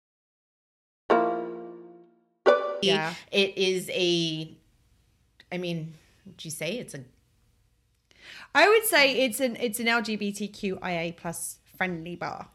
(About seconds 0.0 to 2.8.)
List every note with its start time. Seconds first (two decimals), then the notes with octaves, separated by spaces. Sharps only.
1.10 F3 A#3 E4
2.46 G4 B4 D5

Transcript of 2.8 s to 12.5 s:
Yeah. It is a. I mean, would you say it's a I would say it's an it's an LGBTQIA plus friendly bar.